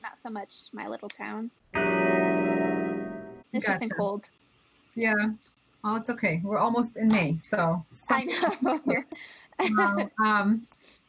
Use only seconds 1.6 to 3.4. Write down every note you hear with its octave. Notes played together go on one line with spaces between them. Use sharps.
E1 A#2 F#3 D#4 G4 E5 F#6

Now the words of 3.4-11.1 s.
It's just been cold. Yeah. Oh, it's okay. We're almost in May, so I know. Wow. um,